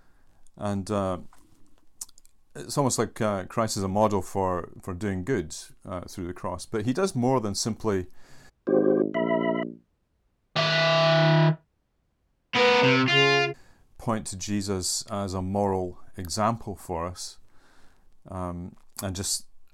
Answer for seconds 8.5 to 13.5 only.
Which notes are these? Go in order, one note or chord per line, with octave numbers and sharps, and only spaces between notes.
G#1 F#4 G4 C5
A#1 E5 B5
D#3 E5
B3 A#4 B4
C3
C#3 F4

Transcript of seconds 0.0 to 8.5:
and uh, it's almost like uh, Christ is a model for for doing good uh, through the cross. But he does more than simply